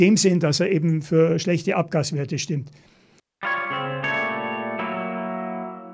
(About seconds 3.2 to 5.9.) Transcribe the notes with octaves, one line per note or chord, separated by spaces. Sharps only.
G3 F4 C#5
C#3 C4
A#2 G3 A3 C#5
F#3 A#3 E4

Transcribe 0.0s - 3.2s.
dem Sinn, dass er eben für schlechte Abgaswerte stimmt.